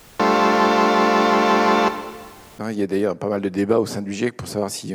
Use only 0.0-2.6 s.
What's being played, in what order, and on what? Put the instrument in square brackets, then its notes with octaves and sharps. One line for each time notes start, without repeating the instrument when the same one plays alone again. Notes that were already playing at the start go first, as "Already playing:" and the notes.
[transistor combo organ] G3 A3 D4 F4 A4 C5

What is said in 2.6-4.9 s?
Hein. Il y a d'ailleurs pas mal de débats au sein du GIEC pour savoir si